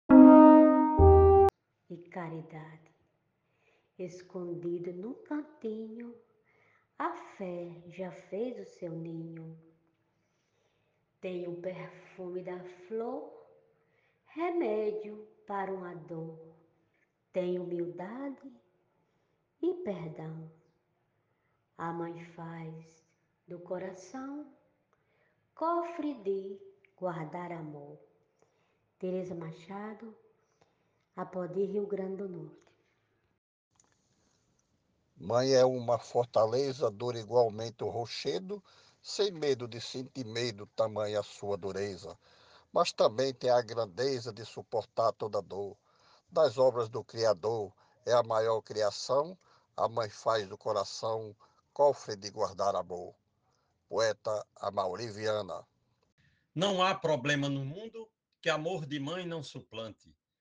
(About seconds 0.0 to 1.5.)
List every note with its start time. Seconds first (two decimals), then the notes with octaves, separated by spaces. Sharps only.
0.10 C4 D#4
0.99 E2 G4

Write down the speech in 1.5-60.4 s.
e caridade. Escondido num cantinho, a fé já fez o seu ninho. Tem o perfume da flor, remédio para uma dor. Tem humildade e perdão. A mãe faz do coração cofre de guardar amor. Tereza Machado, Apodi, Rio Grande do Norte. Mãe é uma fortaleza, dura igualmente o rochedo, sem medo de sentir medo, tamanha a sua dureza. Mas também tem a grandeza de suportar toda dor. Das obras do Criador é a maior criação, a mãe faz do coração cofre de guardar amor. Poeta Amauri Viana. Não há problema no mundo que amor de mãe não suplante,